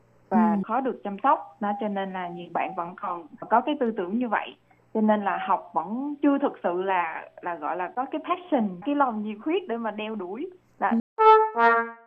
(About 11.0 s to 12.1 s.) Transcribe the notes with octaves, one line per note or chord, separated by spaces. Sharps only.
A4
A#3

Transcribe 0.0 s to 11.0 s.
và ừ. khó được chăm sóc đó cho nên là nhiều bạn vẫn còn có cái tư tưởng như vậy cho nên là học vẫn chưa thực sự là là gọi là có cái passion cái lòng nhiệt huyết để mà đeo đuổi đó ừ.